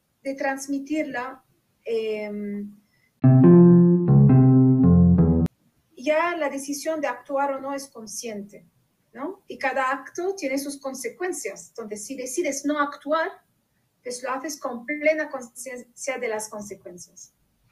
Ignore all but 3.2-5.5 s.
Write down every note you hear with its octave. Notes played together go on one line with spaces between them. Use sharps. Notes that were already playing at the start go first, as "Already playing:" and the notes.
C3
F3
C#2
C3
F2
E2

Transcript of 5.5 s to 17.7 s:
ya la decisión de actuar o no es consciente. Y cada acto tiene sus consecuencias. Entonces, si decides no actuar, pues lo haces con plena conciencia de las consecuencias.